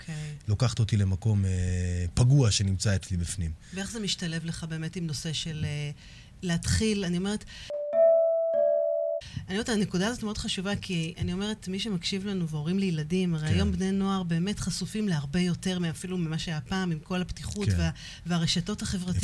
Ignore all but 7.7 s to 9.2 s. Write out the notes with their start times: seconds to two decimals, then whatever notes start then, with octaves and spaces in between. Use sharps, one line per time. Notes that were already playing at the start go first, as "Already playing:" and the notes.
Already playing: D5
7.93 E5
8.54 D5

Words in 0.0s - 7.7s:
אוקיי. לוקחת אותי למקום uh, פגוע שנמצא אצלי בפנים. ואיך זה משתלב לך באמת עם נושא של... Uh, להתחיל, אני אומרת,